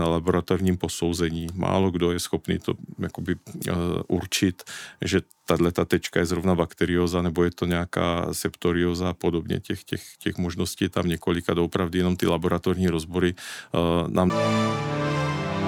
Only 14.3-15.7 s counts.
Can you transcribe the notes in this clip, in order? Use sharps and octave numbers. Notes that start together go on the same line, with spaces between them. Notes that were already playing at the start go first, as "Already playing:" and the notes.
Already playing: A2 E3 D5
E2 D3
C5
G2 E3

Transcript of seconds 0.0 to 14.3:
na laboratorním posouzení. Málo kdo je schopný to jakoby e, určit, že tahle ta tečka je zrovna bakterioza nebo je to nějaká septorioza a podobně. Těch, těch, těch možností tam několika, doopravdy jenom ty laboratorní rozbory uh, nám